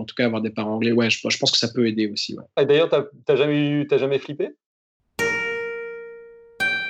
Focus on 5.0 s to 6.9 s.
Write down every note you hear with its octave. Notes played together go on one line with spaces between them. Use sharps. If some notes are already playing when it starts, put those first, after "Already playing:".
A#4
G5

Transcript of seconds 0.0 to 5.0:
tout cas avoir des parents anglais. Ouais, je, pense que ça peut aider aussi. Ouais. D'ailleurs, tu n'as jamais, jamais flippé?